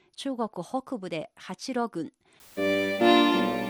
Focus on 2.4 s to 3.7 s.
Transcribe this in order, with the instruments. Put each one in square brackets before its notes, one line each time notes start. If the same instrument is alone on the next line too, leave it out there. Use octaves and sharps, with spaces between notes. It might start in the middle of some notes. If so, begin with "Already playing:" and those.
[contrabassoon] G2 [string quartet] G3 D5
[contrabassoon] A#2 [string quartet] D4 F4 A5
[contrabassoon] B1 [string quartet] G3